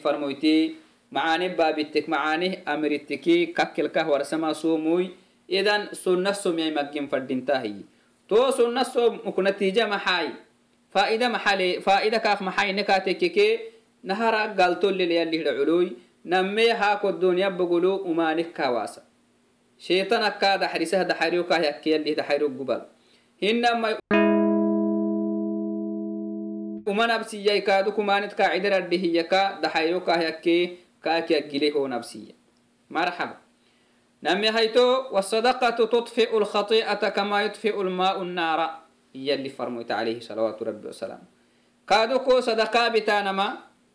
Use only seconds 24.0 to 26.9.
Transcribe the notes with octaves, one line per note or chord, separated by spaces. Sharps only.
G#3 E4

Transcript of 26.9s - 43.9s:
uma nabsiyay kaadu kumanit kaacidaradhihiyaka daxariyo kaah yakke kaaki aggile ho nabsiya marxaba نمي هيتو والصدقة تطفئ الخطيئة كما يطفئ الماء النار يلي فرموت عليه صلوات ربي وسلام كادوكو صدقة بتانما